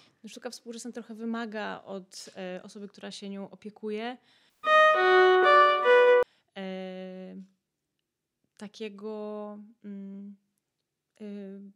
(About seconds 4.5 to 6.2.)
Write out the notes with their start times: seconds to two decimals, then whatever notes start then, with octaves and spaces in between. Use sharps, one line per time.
4.66 D#5
4.96 F#4
5.44 D5
5.84 B4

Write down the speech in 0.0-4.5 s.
No, sztuka współczesna trochę wymaga od e, osoby, która się nią opiekuje,